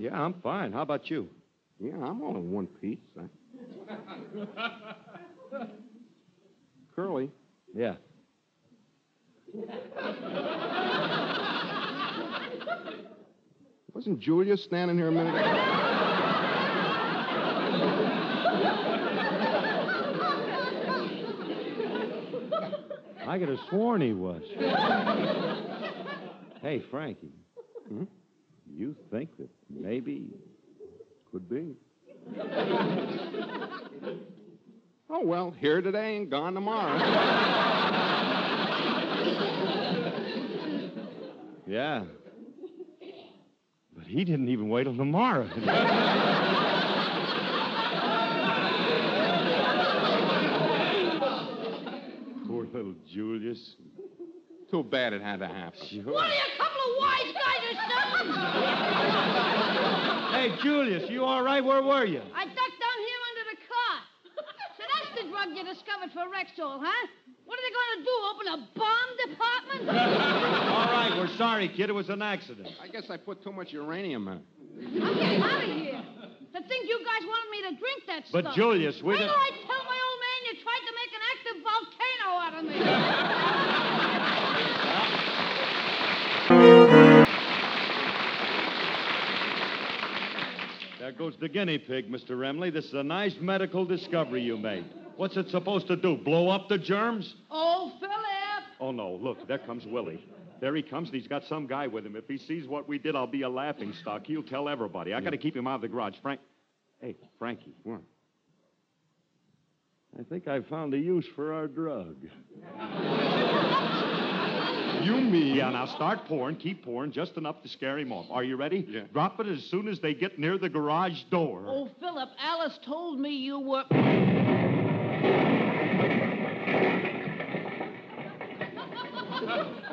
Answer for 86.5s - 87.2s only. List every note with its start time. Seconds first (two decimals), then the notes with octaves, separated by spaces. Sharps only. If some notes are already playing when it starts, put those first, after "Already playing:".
Already playing: F3 B3
86.58 A#4
86.88 D#3 A#3 C#4 B4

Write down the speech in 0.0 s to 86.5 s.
Yeah, I'm fine. How about you? Yeah, I'm all in one piece. I... Curly. Yeah. Wasn't Julia standing here a minute ago? I could have sworn he was. hey, Frankie. Hmm? You think that maybe could be? Oh, well, here today and gone tomorrow. Yeah. But he didn't even wait till tomorrow. Poor little Julius. Too bad it had to happen. What are you, a couple of wise guys or something? Hey, Julius, you all right? Where were you? I ducked down here under the car. So that's you discovered for Rexall, huh? What are they going to do? Open a bomb department? all right, we're sorry, kid. It was an accident. I guess I put too much uranium in. I'm getting out of here. To think you guys wanted me to drink that stuff. But. Julius, we Wait don't- till I tell my old man you tried to make an active volcano out of me.